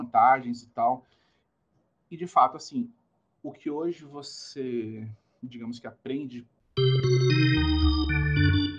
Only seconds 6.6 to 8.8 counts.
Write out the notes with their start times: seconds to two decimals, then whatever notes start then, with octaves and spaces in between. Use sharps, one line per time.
6.77 C3 G4
7.03 C3 F#4
7.20 F#4
7.30 D#3 D#4
7.57 D#2
7.82 D2
8.09 D3
8.36 F#2 D4
8.53 D4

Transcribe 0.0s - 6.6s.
vantagens e tal. E, de fato, assim, o que hoje você, digamos que aprende,